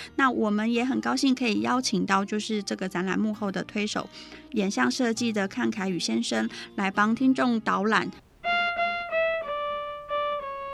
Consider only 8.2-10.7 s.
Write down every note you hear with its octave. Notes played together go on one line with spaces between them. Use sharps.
F5
F5
E5
D5
D5
C#5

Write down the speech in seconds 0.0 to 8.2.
那我们也很高兴可以邀请到就是这个展览幕后的推手，眼像设计的看凯宇先生来帮听众导览。